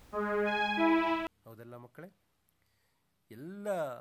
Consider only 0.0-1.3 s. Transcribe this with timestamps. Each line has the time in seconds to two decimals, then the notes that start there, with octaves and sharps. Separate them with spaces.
0.12 G#3
0.45 G#5
0.77 E4